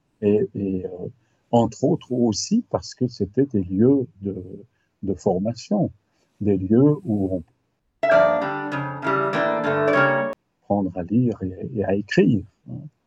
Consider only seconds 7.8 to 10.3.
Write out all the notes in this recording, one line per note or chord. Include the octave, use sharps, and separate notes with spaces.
E5
G2 F3 A#3 D4 D5
D3 G3 D4
F2 C#3
C#3 E3 G3
A2 E3 A#3 D4 D5
G2 D3 A3
D5
C#3 G3 A#3 C#5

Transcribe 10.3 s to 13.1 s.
prendre à lire et, à écrire, hein.